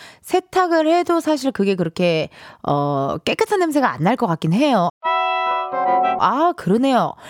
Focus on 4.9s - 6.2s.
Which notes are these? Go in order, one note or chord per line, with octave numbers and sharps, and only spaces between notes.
F#4 E5 B5
B4 D5
C#3 F#3 C4 C5
F3 A3 C4 B5
F#2 G4 E5